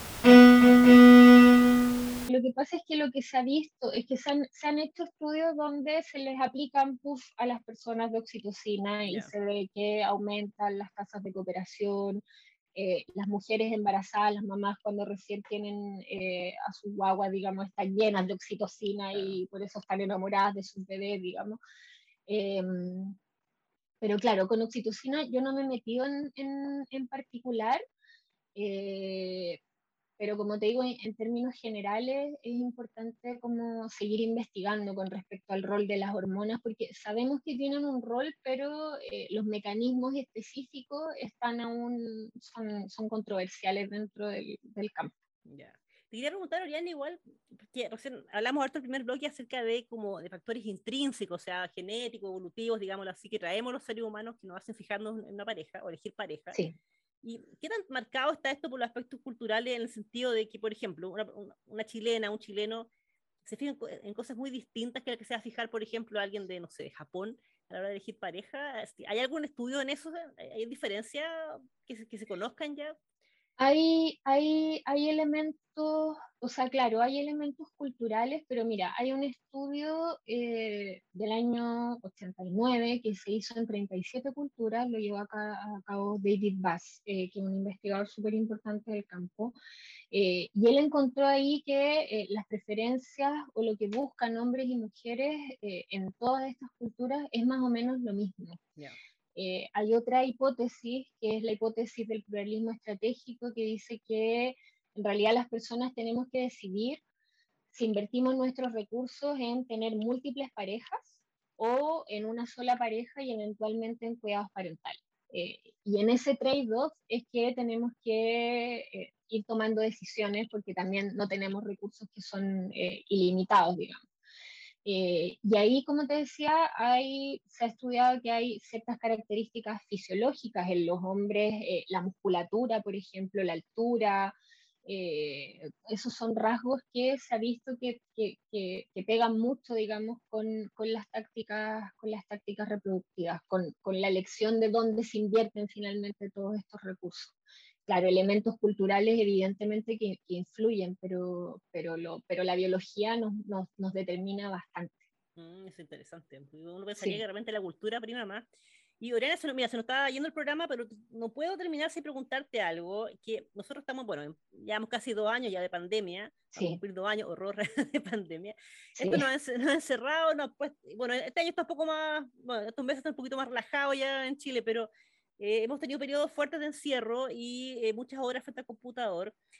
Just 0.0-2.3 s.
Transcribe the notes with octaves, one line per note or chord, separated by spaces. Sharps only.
B3
B3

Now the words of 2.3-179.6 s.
lo que pasa es que lo que se ha visto es que se han, se han hecho estudios donde se les aplican puff a las personas de oxitocina y se ve que aumentan las tasas de cooperación, eh, las mujeres embarazadas, las mamás cuando recién tienen eh, a su guagua, digamos, están llenas de oxitocina y por eso están enamoradas de sus bebés, digamos. Em, pero claro, con oxitocina yo no me he metido en, en, en particular, eh, pero como te digo, en, términos generales es importante como seguir investigando con respecto al rol de las hormonas, porque sabemos que tienen un rol, pero eh, los mecanismos específicos están aún, son, son controversiales dentro del, del campo. Ya. Te quería preguntar, Oriana, igual, porque recién hablamos harto el primer bloque acerca de como de factores intrínsecos, o sea, genéticos, evolutivos, digámoslo así, que traemos los seres humanos que nos hacen fijarnos en una pareja o elegir pareja. Sí. ¿Y qué tan marcado está esto por los aspectos culturales en el sentido de que, por ejemplo, una, una chilena, un chileno, se fijan en cosas muy distintas que la que se va a fijar, por ejemplo, alguien de, no sé, de Japón a la hora de elegir pareja? ¿Hay algún estudio en eso? ¿Hay diferencia que se, que se conozcan ya? Hay, hay, hay elementos, o sea, claro, hay elementos culturales, pero mira, hay un estudio eh, del año 89 que se hizo en 37 culturas, lo llevó a, cabo David Bass, eh, que es un investigador súper importante del campo, eh, y él encontró ahí que las preferencias o lo que buscan hombres y mujeres en todas estas culturas es más o menos lo mismo. Eh, hay otra hipótesis, que es la hipótesis del pluralismo estratégico, que dice que en realidad las personas tenemos que decidir si invertimos nuestros recursos en tener múltiples parejas o en una sola pareja y eventualmente en cuidados parentales. Eh, y en ese trade-off es que tenemos que eh, ir tomando decisiones porque también no tenemos recursos que son ilimitados, digamos. Eh, y ahí, como te decía, hay, se ha estudiado que hay ciertas características fisiológicas en los hombres, eh, la musculatura, por ejemplo, la altura, eh, esos son rasgos que se ha visto que, que, que, pegan mucho, digamos, con, con, las tácticas, con las tácticas reproductivas, con, con, la elección de dónde se invierten finalmente todos estos recursos claro, elementos culturales evidentemente que, influyen, pero, pero, lo, pero la biología nos, nos, nos determina bastante. Mm, es interesante. Uno pensaría que realmente la cultura prima más. Y Oriana, se, mira, se nos está yendo el programa, pero no puedo terminar sin preguntarte algo, que nosotros estamos, bueno, llevamos casi dos años ya de pandemia, sí. cumplir dos años, horror de pandemia. Esto nos ha, nos ha encerrado, nos pues, bueno, este año está un poco más, bueno, estos meses están un poquito más relajados ya en Chile, pero eh, hemos tenido periodos fuertes de encierro y eh, muchas horas frente al computador.